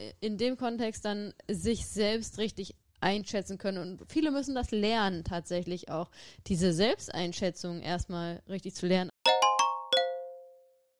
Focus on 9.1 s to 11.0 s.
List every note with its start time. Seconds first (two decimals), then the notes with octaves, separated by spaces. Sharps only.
9.26 C5 D#5 F#5 A#5
9.42 G#5 C6
9.59 A#5 C#6
9.93 C5 F5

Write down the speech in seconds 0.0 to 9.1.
in dem Kontext dann sich selbst richtig einschätzen können. Und viele müssen das lernen, tatsächlich auch, diese Selbsteinschätzung erstmal richtig zu lernen.